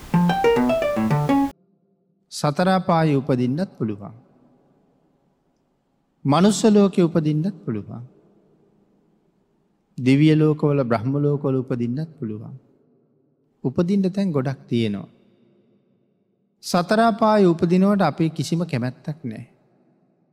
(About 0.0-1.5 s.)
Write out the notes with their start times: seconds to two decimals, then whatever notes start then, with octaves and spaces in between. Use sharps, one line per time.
0.14 F3
0.29 G5
0.44 A#4
0.56 B2
0.69 E5
0.82 D5
0.96 A2
1.11 D3
1.29 C#4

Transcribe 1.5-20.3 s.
සතරාපාය උපදින්නත් පුළුවන්. මනුස්සලෝක උපදින්නත් පුළුවන්. දෙවිය ලෝකවල බ්‍රහ්මලෝකොල උපදින්නත් පුළුවන්. උපදින්ට තැන් ගොඩක් තියෙනවා. සතරාපාය උපදිනවට අපේ කිසිම කැමැත්තක් නෑ.